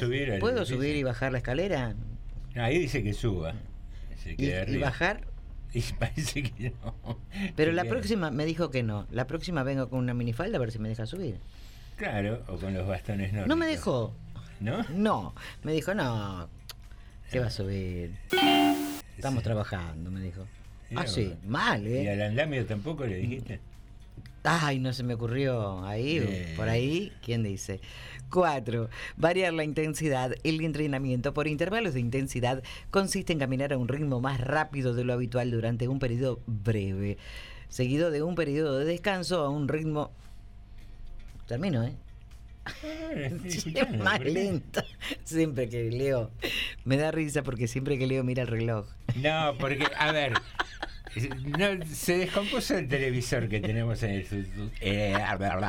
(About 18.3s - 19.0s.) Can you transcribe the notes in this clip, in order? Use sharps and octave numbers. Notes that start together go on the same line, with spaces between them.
D4 F#4 F5 G5